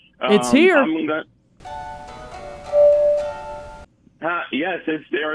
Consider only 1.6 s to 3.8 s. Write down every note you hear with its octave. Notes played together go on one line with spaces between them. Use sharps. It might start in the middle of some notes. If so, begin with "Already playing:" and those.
F#5 A5
B2 D#3 A4 B4
A#2 F#4 F5
A2 D3 G3 A#3
F#3
F#4 A4 D5 F5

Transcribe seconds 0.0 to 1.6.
It's um, here. I'm gonna,